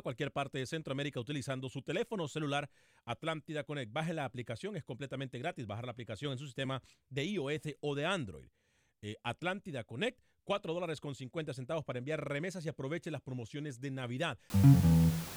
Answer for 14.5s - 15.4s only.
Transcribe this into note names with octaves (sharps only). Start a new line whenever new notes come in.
G2
C#3
F2
E2